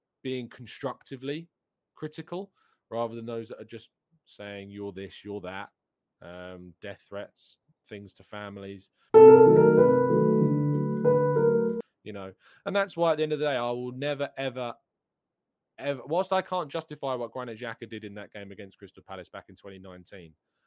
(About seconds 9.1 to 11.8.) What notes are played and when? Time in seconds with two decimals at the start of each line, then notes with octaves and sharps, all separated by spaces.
9.14 C3 A4
9.28 A#4
9.35 A4
9.46 D#3 F#3 A3
9.56 A#4
9.77 C3 B4
10.09 D#3 F#3 A3
10.41 D3
10.72 F#3 A3
11.04 D3 B4
11.36 F#3 A3 A#4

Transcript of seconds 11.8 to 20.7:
you know. And that's why at the end of the day, I will never, ever, ever, whilst I can't justify what Granit Xhaka did in that game against Crystal Palace back in 2019,